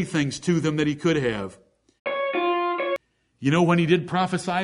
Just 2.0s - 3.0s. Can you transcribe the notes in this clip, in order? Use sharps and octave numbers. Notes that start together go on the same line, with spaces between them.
C#5
F4
C#5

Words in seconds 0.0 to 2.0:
things to them that he could have.